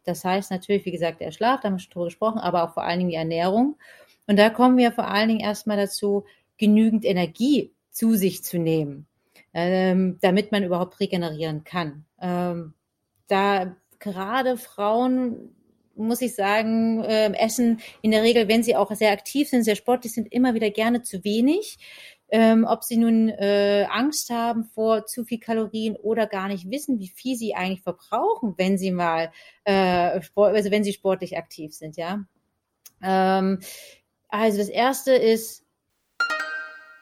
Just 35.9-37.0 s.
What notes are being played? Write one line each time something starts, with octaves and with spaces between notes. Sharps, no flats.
F6
D#5
G6